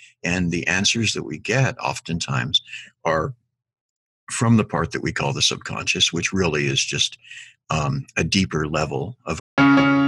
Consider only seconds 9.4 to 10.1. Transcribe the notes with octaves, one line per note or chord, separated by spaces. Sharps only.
C#3 C#4
C#3 C#4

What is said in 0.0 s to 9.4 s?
And the answers that we get oftentimes are from the part that we call the subconscious, which really is just um, a deeper level of